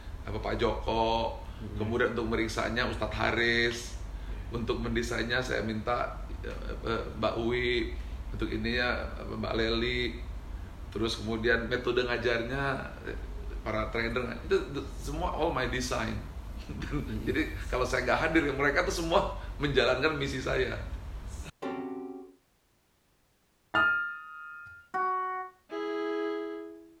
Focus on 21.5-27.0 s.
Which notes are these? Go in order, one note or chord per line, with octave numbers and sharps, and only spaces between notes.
C4 C#4 F#4 G4 A4 C5
D#6 F6 A6
F#4
E4 G#4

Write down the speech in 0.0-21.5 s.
apa Pak Joko. Kemudian untuk meriksanya Ustadz Haris. Untuk mendesainnya saya minta eh, eh, Mbak Uwi untuk ininya Mbak Leli. Terus kemudian metode ngajarnya eh, para trainer itu, itu semua all my design. Jadi kalau saya nggak hadir mereka tuh semua menjalankan misi saya.